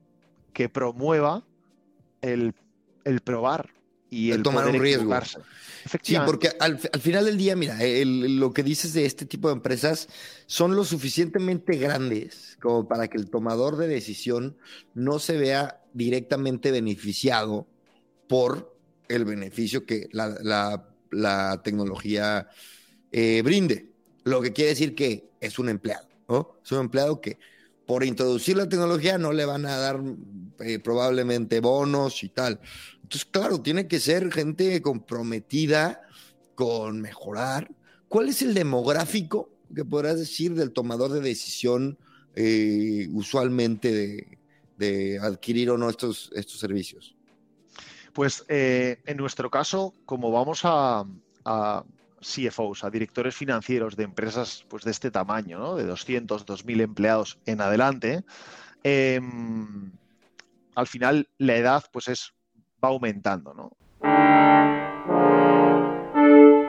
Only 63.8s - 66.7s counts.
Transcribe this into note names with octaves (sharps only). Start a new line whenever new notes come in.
D3 D#3 G3 A3 D#4
D3 F3 F#3 G#3 A#3
D4 A4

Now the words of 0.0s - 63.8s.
que promueva el, probar y el, tomar un riesgo. Sí, porque al, final del día, mira, lo que dices de este tipo de empresas son lo suficientemente grandes como para que el tomador de decisión no se vea directamente beneficiado por el beneficio que la, tecnología eh, brinde. Lo que quiere decir que es un empleado, ¿no? Es un empleado que por introducir la tecnología no le van a dar eh, probablemente bonos y tal. Entonces, claro, tiene que ser gente comprometida con mejorar. ¿Cuál es el demográfico que podrás decir del tomador de decisión eh, usualmente de, de, adquirir o no estos, estos servicios? Pues eh, en nuestro caso, como vamos a, CFOs, a directores financieros de empresas pues, de este tamaño, ¿no? de 200, 2.000 empleados en adelante, em, al final la edad pues es va aumentando, ¿no?